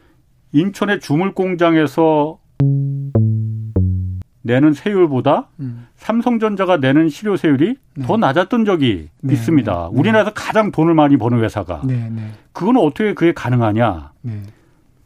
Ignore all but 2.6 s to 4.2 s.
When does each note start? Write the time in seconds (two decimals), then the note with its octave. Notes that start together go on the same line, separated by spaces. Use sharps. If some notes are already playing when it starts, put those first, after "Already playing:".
Already playing: C#3
3.15 A2
3.76 F#2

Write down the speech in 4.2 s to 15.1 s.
내는 세율보다 음. 삼성전자가 내는 실효 세율이 네. 더 낮았던 적이 네, 있습니다. 네, 네. 우리나라에서 가장 돈을 많이 버는 회사가. 네, 그거는 어떻게 그게 가능하냐?